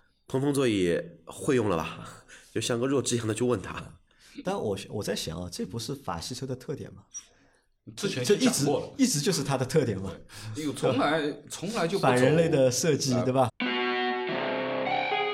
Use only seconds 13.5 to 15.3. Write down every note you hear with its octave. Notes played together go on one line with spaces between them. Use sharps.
B3 F#4
C3 E3
F#5 G5
G#4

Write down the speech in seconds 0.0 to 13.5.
通风座椅会用了吧？就像个弱智一样的去问他，但我我在想啊，这不是法系车的特点吗？之前就一直一直就是它的特点嘛，有从来从来就反人类的设计，呃对吧？